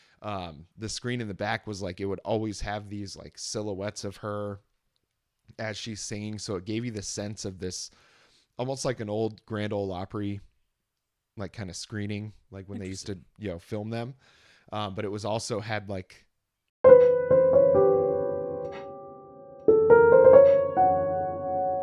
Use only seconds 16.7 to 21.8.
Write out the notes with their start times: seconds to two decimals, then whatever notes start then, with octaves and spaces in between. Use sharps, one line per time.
16.84 C5
16.89 B4
17.31 C5
17.53 C#5
17.75 G4
19.68 A4
19.90 A#4
20.12 C5
20.24 C5
20.33 C#5
20.77 F#5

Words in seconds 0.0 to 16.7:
Um the screen in the back was like it would always have these like silhouettes of her as she's singing. So it gave you the sense of this almost like an old grand ole opry like kind of screening like when they used to you know film them. Um, but it was also had like